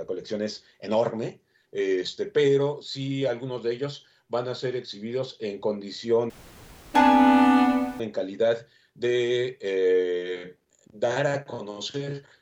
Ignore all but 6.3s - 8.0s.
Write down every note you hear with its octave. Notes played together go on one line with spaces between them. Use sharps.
B3 C4 D4 G#4 A5 A#5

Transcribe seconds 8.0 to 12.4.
en calidad de eh, dar a conocer